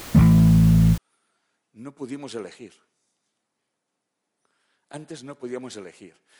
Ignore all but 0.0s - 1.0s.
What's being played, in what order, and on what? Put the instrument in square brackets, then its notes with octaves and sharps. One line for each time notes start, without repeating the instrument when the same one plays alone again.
[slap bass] A1 D#3 E3 A3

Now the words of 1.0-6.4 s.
no pudimos elegir. Antes no podíamos elegir.